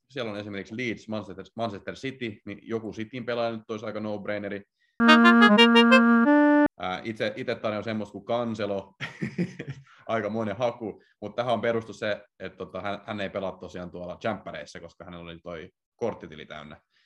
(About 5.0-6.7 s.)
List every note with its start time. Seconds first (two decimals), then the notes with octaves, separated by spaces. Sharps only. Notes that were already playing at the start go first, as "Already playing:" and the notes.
Already playing: A#3
5.08 D#4
5.24 F4
5.41 G#4
5.48 G#3
5.58 A#3 A#4
5.75 A#4
5.91 C5
6.25 D4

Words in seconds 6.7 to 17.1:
Itse, itse tarjoan semmoista kuin Kanselo, aika monen haku, mutta tähän on perustu se, että tota, hän, hän, ei pelaa tosiaan tuolla jämppäreissä, koska hänellä oli toi korttitili täynnä.